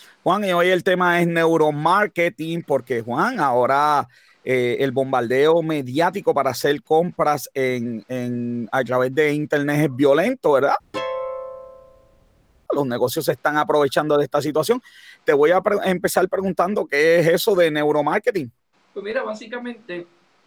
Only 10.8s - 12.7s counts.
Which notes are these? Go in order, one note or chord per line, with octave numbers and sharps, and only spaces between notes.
A4 C5 C#5 E5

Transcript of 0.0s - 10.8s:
Juan, y hoy el tema es neuromarketing, porque Juan, ahora eh, el bombardeo mediático para hacer compras en, a través de Internet es violento, ¿verdad?